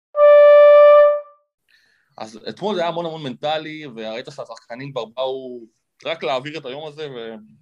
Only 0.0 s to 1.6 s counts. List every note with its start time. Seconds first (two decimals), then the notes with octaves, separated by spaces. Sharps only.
0.17 D5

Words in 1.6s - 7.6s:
אז אתמול זה היה המון המון מנטלי, וראית שהשחקנים כבר באו רק להעביר את היום הזה,